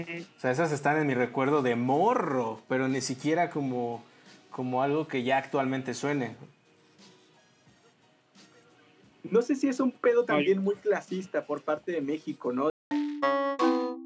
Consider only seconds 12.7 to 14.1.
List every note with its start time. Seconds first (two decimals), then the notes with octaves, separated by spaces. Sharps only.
12.91 D4
13.23 C#4
13.59 B3 C4 E4 C#6